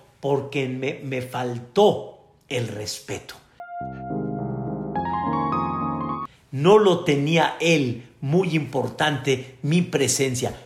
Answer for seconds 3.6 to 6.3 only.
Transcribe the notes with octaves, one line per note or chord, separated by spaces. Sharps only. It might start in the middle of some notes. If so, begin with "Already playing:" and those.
Already playing: F5
C2
C3 D#3 G#3
C2
C3 D#3 G#3
F2 G#5
A#5
C6
D#3 A#3 C#4
C#6
F2 D#6
D#3 A#3 C#4
C6
C#6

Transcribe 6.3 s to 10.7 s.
No lo tenía él muy importante mi presencia.